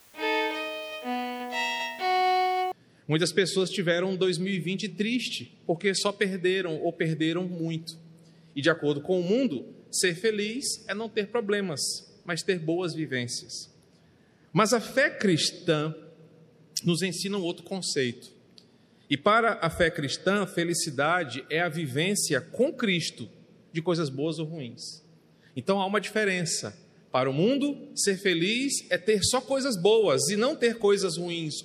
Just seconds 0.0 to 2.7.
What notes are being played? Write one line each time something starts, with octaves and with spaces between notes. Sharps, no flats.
D#4 A4
D#5
B3
E5 A#5
F#4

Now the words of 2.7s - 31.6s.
Muitas pessoas tiveram um 2020 triste porque só perderam ou perderam muito. E de acordo com o mundo, ser feliz é não ter problemas, mas ter boas vivências. Mas a fé cristã nos ensina um outro conceito. E para a fé cristã, felicidade é a vivência com Cristo de coisas boas ou ruins. Então há uma diferença. Para o mundo, ser feliz é ter só coisas boas e não ter coisas ruins.